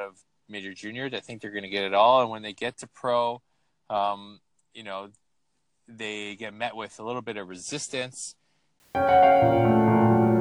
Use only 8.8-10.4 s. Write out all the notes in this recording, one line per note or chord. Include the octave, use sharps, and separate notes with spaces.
C#4 G5
F#5
C#4 F5 G5
A#2
A3
A#2
F#3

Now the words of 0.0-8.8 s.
of major junior that think they're going to get it all, and when they get to pro, um, you know, they get met with a little bit of resistance,